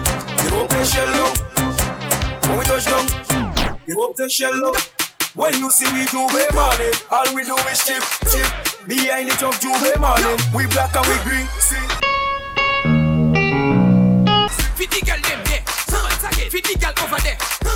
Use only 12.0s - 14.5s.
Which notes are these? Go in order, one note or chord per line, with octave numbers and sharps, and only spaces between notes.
C#5
C#5
D#2
G4
C#3
B1
G#4